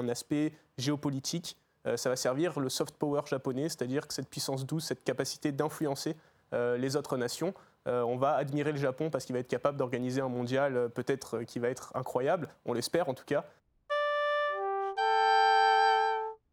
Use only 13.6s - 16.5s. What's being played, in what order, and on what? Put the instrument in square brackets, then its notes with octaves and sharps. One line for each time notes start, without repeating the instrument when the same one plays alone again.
[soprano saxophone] D5
[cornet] G4
[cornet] A4 [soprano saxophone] G5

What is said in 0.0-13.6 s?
un aspect géopolitique ça va servir le soft power japonais, c'est-à-dire que cette puissance douce, cette capacité d'influencer euh, les autres nations. Euh, on va admirer le Japon parce qu'il va être capable d'organiser un mondial peut-être qui va être incroyable, on l'espère en tout cas.